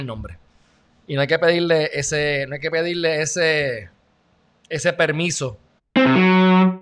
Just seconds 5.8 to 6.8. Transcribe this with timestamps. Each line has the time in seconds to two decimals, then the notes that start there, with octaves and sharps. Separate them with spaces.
5.97 C4
6.06 C3
6.16 F#3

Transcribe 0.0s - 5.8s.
el nombre. Y no hay que pedirle ese no hay que pedirle ese ese permiso